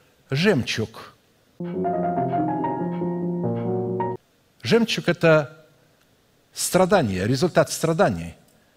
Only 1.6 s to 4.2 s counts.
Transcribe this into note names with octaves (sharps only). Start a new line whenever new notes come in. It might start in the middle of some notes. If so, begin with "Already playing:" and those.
Already playing: F3
F#2
F5
F3 D#5
F5
C3 F5
F5
D#3
G#5
C3
A#5
F3
F3
F3
A#2
F#3
F#3
A#5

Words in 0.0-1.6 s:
«Жемчуг».